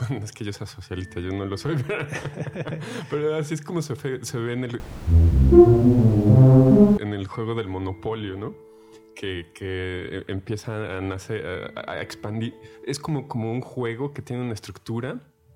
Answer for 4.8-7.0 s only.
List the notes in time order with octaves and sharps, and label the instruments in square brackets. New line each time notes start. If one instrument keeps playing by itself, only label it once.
[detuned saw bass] E2
C2
F4
A#2
B2
A2
G#2
C3
C3
G#3